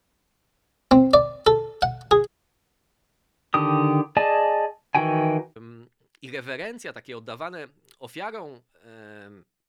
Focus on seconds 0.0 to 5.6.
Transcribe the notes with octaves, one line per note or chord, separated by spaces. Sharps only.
C4
D5
A4
F#5
G#4
D3 D#3 G4 D#6
G#4 D5 D#5 G#5 A5
D#3 E3 F#4 G5 G#5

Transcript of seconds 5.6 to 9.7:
i rewerencja takie oddawane ofiarom,